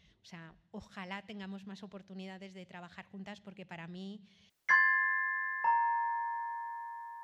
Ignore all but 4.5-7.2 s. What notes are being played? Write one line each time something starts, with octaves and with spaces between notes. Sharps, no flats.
C6 G#6 A6 C7
A#5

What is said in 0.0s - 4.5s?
o sea, ojalá tengamos más oportunidades de trabajar juntas porque para mí,